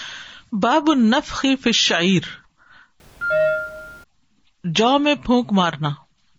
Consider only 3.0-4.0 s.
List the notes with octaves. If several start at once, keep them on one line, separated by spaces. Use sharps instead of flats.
F6
D#5
F6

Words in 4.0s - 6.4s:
جو میں پھونک مارنا